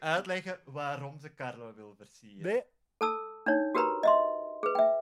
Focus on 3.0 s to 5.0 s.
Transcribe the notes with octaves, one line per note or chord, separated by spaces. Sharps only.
A4 A5 E6
D4 D#4 C#5
F#4 G4 A#4 B4 A#5 B5
D#5 E5 C6
G#4 B4
E5 G5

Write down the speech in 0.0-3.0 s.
uitleggen waarom ze Carlo wil versieren. Nee.